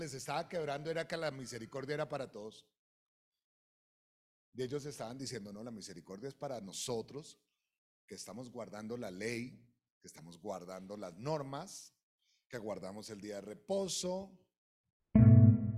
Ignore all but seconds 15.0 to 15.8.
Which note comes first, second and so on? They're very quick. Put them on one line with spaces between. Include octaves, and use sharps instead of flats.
A3 B2 G#2